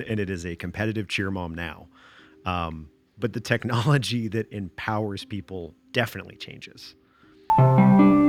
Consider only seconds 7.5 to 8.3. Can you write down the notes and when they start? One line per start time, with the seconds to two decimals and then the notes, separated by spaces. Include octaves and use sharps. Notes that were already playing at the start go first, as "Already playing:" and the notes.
Already playing: A5
7.58 C3
7.78 G3
7.99 D4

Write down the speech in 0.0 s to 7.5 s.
and it is a competitive cheer mom now. Um, but the technology that empowers people definitely changes.